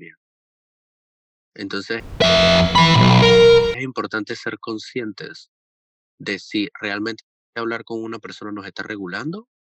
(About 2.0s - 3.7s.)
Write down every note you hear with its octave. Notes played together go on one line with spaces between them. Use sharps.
F2 E5
E3 B5
B1 A#2
A#4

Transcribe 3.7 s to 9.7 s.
es importante ser conscientes de si realmente hablar con una persona nos está regulando